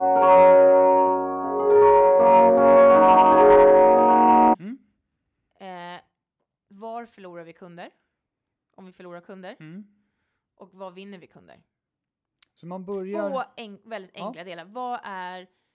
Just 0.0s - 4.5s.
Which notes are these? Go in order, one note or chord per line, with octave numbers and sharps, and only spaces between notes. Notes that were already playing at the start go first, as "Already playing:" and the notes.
Already playing: F#2 F#3 F#4
A#4
C#5
F#2 D#5
F#2
F#2
C#3
G#4
A#4
F#3 C#5
F#2 A#3
A#3
A#2 C#4
C#4
F#4
F#3 D#4
D#4
F#3 G#4
A#2
D#4
A#2 F#4
D#4